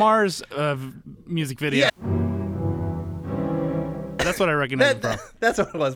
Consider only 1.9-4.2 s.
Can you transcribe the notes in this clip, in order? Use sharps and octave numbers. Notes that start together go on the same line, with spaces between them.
F#2 B2 E3 G3 A#3
F#1 E2 G2 A#2 E3
C2 D#3 E3 G3 C4 C#4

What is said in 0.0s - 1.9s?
Mars uh, music video.